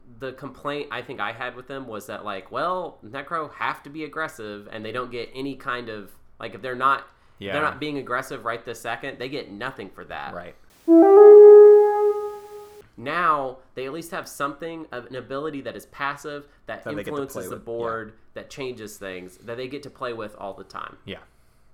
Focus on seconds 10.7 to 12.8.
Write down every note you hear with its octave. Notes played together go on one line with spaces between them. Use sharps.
E4
G4
G#4